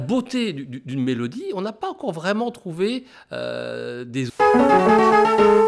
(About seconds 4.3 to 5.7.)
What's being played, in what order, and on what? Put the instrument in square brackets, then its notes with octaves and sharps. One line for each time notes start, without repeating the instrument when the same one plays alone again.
[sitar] G#4 [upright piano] B4
[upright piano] B3
[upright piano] C#4 [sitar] A4
[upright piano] F#3 [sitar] G#4
[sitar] F#4
[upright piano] A3 [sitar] G#4
[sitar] F#4
G#4
A4
[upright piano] G#3 [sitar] A4